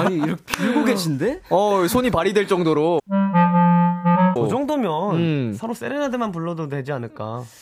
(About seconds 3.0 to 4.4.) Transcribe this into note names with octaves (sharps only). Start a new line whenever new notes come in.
G3
F3
F3
F3
F#3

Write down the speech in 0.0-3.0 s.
아니, 이렇게 빌고 계신데? 어, 손이 발휘될 정도로.